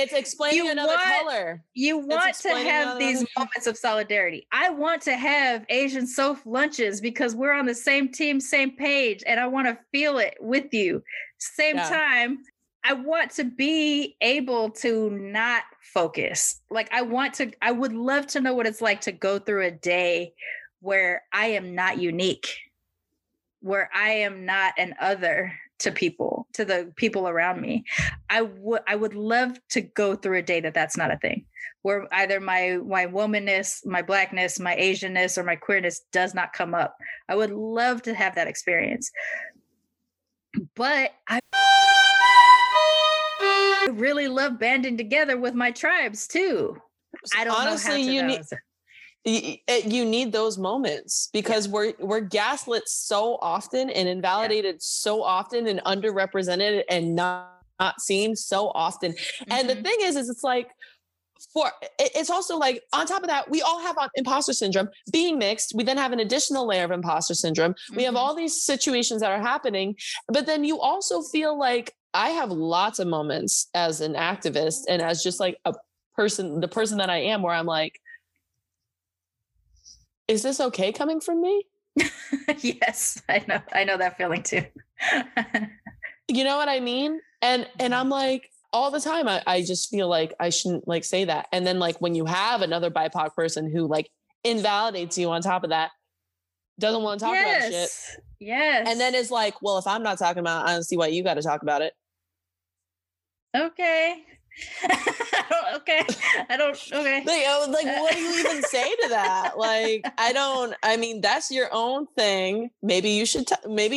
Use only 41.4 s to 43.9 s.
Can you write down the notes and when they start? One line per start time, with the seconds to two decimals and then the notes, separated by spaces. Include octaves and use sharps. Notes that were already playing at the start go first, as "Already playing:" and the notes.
41.55 G5
42.21 B5
42.73 D#5
43.41 G4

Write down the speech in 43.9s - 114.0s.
really love banding together with my tribes too. I don't Honestly, know how to you need you need those moments because yeah. we're we're gaslit so often and invalidated yeah. so often and underrepresented and not, not seen so often. Mm-hmm. And the mm-hmm. thing is, is it's like for it's also like on top of that, we all have imposter syndrome. Being mixed, we then have an additional layer of imposter syndrome. Mm-hmm. We have mm-hmm. all these situations that are happening, but then you also feel like I have lots of moments as an activist and as just like a person, the person that I am, where I'm like, is this okay coming from me? yes, I know. I know that feeling too. you know what I mean? And and I'm like all the time I, I just feel like I shouldn't like say that. And then like when you have another BIPOC person who like invalidates you on top of that, doesn't want to talk yes. about shit. Yes. And then it's like, well, if I'm not talking about it, I don't see why you got to talk about it. Okay. okay. I don't. Okay. Like, I was like, what do you even say to that? Like, I don't. I mean, that's your own thing. Maybe you should. T- maybe